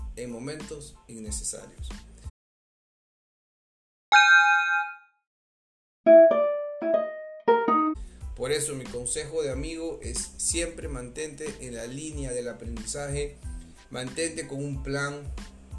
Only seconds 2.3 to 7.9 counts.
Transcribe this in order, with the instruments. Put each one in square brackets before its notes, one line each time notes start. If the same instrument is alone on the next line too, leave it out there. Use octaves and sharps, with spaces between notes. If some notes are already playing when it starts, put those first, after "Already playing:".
[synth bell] G#5 F6 G6 D#7
[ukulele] E4
D5
E4
D#5
A#4
D#4